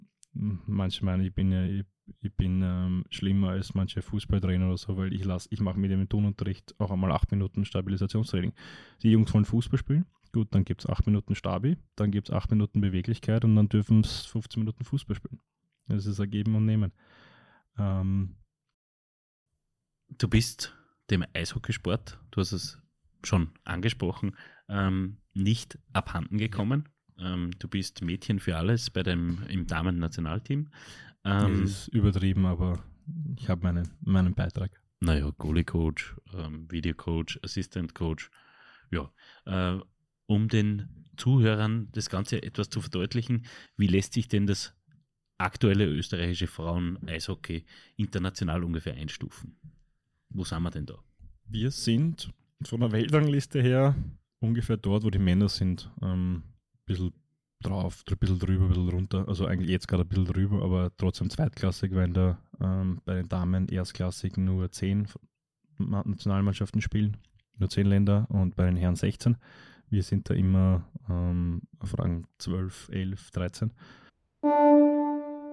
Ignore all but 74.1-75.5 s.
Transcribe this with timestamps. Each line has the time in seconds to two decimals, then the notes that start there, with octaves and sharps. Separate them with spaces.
74.44 D4